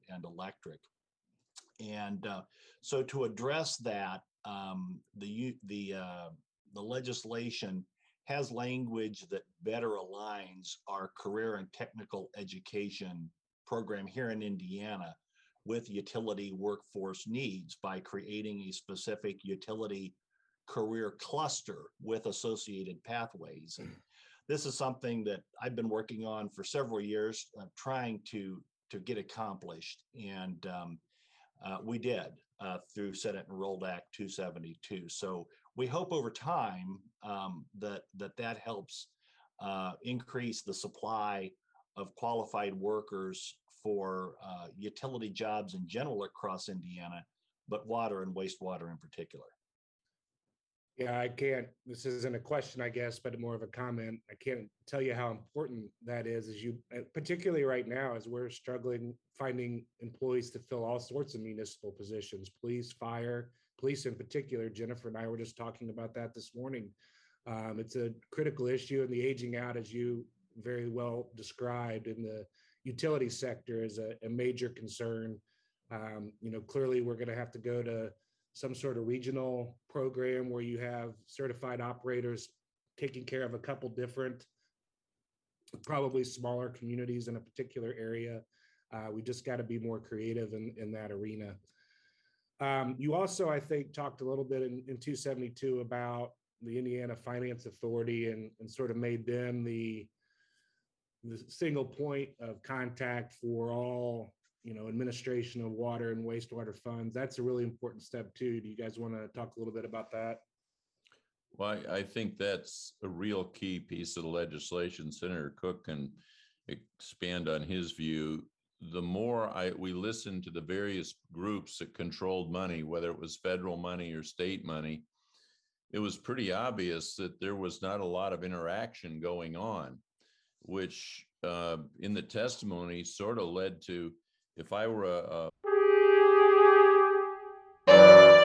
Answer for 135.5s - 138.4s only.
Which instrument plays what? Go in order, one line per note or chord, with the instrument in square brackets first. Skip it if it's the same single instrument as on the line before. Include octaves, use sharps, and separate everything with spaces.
[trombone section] G4 G#4
[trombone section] F#2 E3 [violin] D5